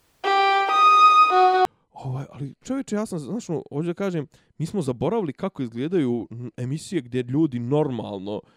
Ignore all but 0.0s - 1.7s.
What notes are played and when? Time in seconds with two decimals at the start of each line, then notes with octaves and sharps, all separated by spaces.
0.24 G4
0.71 D#6
1.33 F#4